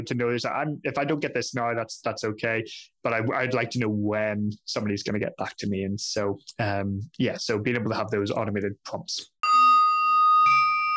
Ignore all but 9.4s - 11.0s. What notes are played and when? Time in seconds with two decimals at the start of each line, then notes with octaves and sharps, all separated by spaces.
9.43 D#6
10.46 D7